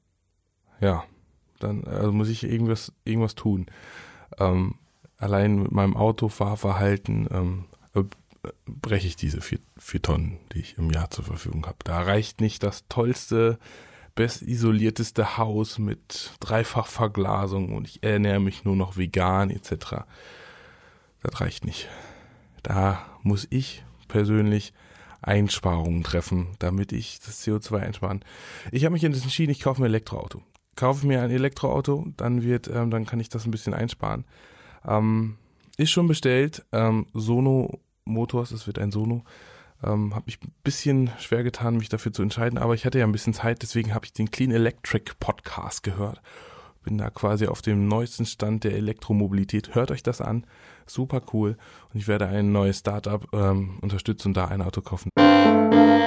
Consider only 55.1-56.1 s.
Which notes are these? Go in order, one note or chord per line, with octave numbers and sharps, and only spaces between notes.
G2 C4
A3
G2 A#3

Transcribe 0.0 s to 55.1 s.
ja, dann also muss ich irgendwas, irgendwas tun. Ähm, allein mit meinem Autofahrverhalten ähm, äh, breche ich diese vier, vier Tonnen, die ich im Jahr zur Verfügung habe. Da reicht nicht das tollste, bestisolierteste Haus mit Dreifachverglasung und ich ernähre mich nur noch vegan etc. Das reicht nicht. Da muss ich persönlich Einsparungen treffen, damit ich das CO2 einsparen. Ich habe mich entschieden, ich kaufe mir ein Elektroauto. Kaufe mir ein Elektroauto, dann wird, ähm, dann kann ich das ein bisschen einsparen. Ähm, ist schon bestellt. Ähm, Sono Motors, es wird ein Sono. Ähm, habe mich ein bisschen schwer getan, mich dafür zu entscheiden, aber ich hatte ja ein bisschen Zeit, deswegen habe ich den Clean Electric Podcast gehört. Bin da quasi auf dem neuesten Stand der Elektromobilität. Hört euch das an. Super cool. Und ich werde ein neues Startup ähm, unterstützen und da ein Auto kaufen.